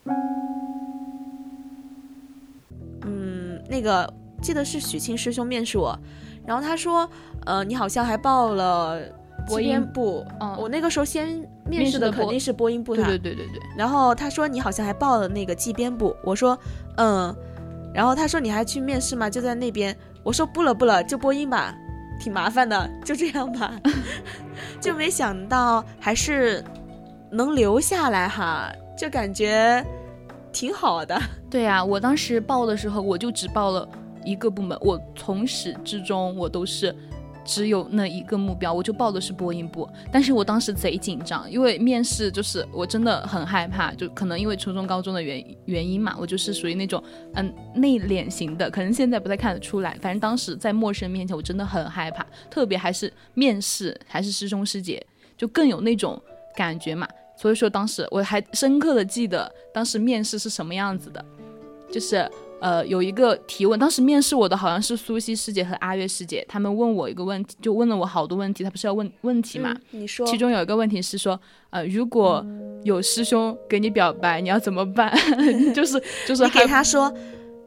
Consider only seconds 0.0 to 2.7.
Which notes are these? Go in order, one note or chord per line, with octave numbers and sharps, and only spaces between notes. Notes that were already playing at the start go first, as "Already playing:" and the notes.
C4 C#4 F#5 G#5